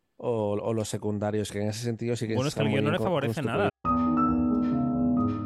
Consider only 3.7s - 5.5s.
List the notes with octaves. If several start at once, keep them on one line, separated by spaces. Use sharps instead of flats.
E2 D#6
D#3
E6
E2
G#3
C#3
E2
G#2 D#6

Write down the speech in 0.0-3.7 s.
o, o los secundarios, que en ese sentido sí que Bueno, es que el guion no le favorece nada a.